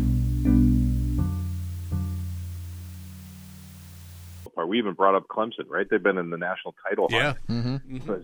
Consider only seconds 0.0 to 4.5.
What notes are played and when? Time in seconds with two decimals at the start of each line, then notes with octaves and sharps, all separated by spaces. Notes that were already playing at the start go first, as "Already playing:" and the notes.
Already playing: B1 B2 G3 B3 D4
0.45 B1 B2 G3 B3 D4
1.18 F2 D3 F#3
1.91 F2 D3 F#3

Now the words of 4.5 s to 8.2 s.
apart. We even brought up Clemson, right? They've been in the national title yeah. Mm-hmm.